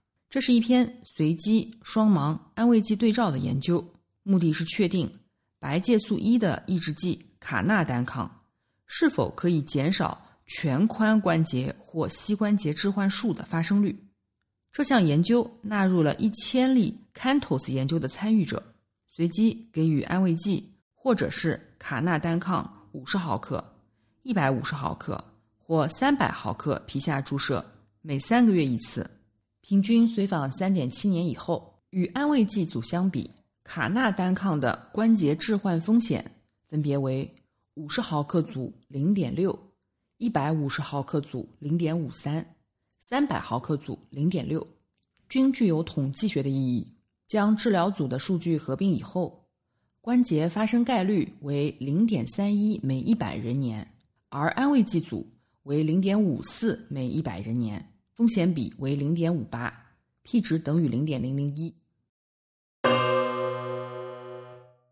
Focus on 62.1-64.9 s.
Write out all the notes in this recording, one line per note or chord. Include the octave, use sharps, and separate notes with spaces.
B2 C5 D6 G6 F7